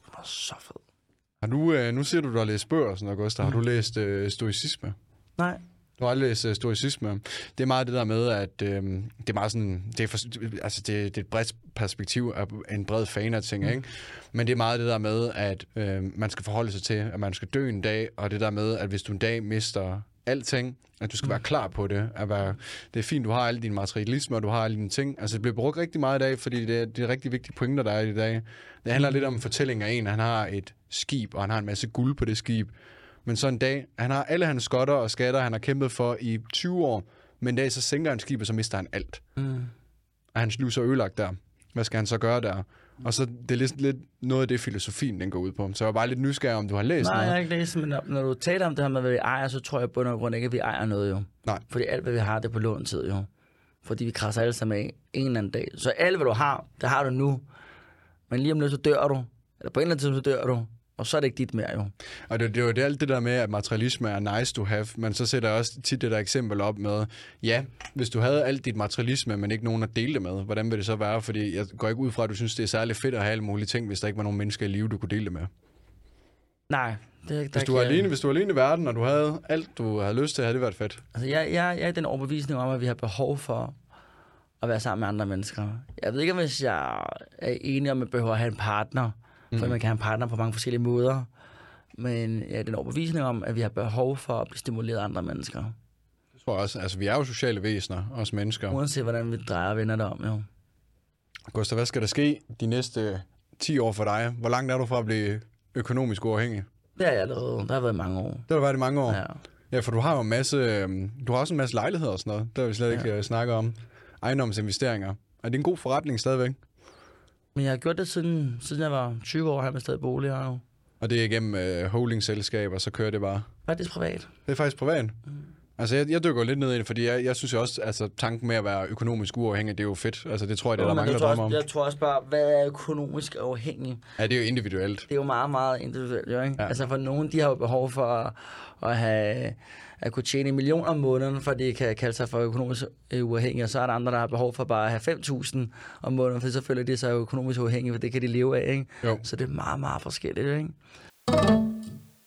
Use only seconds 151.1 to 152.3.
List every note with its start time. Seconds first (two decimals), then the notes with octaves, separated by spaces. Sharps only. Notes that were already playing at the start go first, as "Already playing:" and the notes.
151.28 B3
151.33 D#4
151.38 D4
151.43 G3
151.48 A3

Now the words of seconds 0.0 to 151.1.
Den var så fed. Har du, øh, nu siger du, du har læst bøger og sådan noget, Gustav. Har du læst øh, stoicisme? Nej. Du har aldrig læst uh, stoicisme. Det er meget det der med, at øh, det er meget sådan, det er, for, altså det, det er et bredt perspektiv af en bred fan af ting, mm. ikke? Men det er meget det der med, at øh, man skal forholde sig til, at man skal dø en dag, og det der med, at hvis du en dag mister alting, at du skal være klar på det. At være, det er fint, du har alle dine materialisme, og du har alle dine ting. Altså, det bliver brugt rigtig meget i dag, fordi det er, det er rigtig vigtige pointer, der er i dag. Det handler lidt om en fortælling af en. Han har et skib, og han har en masse guld på det skib. Men så en dag, han har alle hans skotter og skatter, han har kæmpet for i 20 år, men en dag så sænker han skibet, så mister han alt. Mm. Og hans liv så ødelagt der. Hvad skal han så gøre der? Og så det er lidt, lidt noget af det, filosofien den går ud på. Så jeg var bare lidt nysgerrig, om du har læst Nej, jeg noget. har ikke læst, men når, du taler om det her med, hvad vi ejer, så tror jeg på og grund ikke, at vi ejer noget jo. Nej. Fordi alt, hvad vi har, det er på låntid jo. Fordi vi krasser alle sammen af en eller anden dag. Så alt, hvad du har, det har du nu. Men lige om lidt, så dør du. Eller på en eller anden tid, så dør du. Og så er det ikke dit mere jo. Og det, det er jo det, alt det der med, at materialisme er nice to have, men så sætter jeg også tit det der eksempel op med, ja, hvis du havde alt dit materialisme, men ikke nogen at dele det med, hvordan vil det så være? Fordi jeg går ikke ud fra, at du synes, det er særlig fedt at have alle mulige ting, hvis der ikke var nogen mennesker i live, du kunne dele det med. Nej, det er ikke Hvis du, var alene, hvis du var alene i verden, og du havde alt, du havde lyst til, havde det været fedt. Altså, jeg, jeg, jeg er den overbevisning om, at vi har behov for at være sammen med andre mennesker. Jeg ved ikke, hvis jeg er enig om, at man behøver at have en partner. For man kan have en partner på mange forskellige måder. Men jeg er i den overbevisning om, at vi har behov for at blive stimuleret af andre mennesker. Det tror jeg også. Altså, vi er jo sociale væsener, os mennesker. Uanset hvordan vi drejer og vender det om, jo. Gustav, hvad skal der ske de næste 10 år for dig? Hvor langt er du fra at blive økonomisk uafhængig? Det har jeg allerede. Der har været mange år. Det har været i mange år. Ja. Ja, for du har jo en masse, øhm, du har også en masse lejligheder og sådan noget. Det har vi slet ikke ja. snakket om. Ejendomsinvesteringer. Er det en god forretning stadigvæk? Men jeg har gjort det siden, siden jeg var 20 år, har jeg stadig bolig her jo. Og det er igennem øh, holdingselskaber, så kører det bare. Faktisk privat. Det er faktisk privat. Mm. Altså, jeg, jeg dykker lidt ned i det, fordi jeg, jeg synes jo også, altså, tanken med at være økonomisk uafhængig, det er jo fedt. Altså, det tror jeg, det er der Men mange, der drømmer om. Jeg tror også bare, hvad er økonomisk afhængig? Ja, det er jo individuelt. det er jo meget, meget individuelt, jo, ikke? Ja. Altså for nogen, de har jo behov for at, at, have, at kunne tjene en million om måneden, for de kan kalde sig for økonomisk øh, uafhængige, og så er der andre, der har behov for bare at have 5.000 om måneden, for så føler de sig økonomisk uafhængige, for det kan de leve af, ikke? Jo. Så det er meget, meget forskelligt, ikke?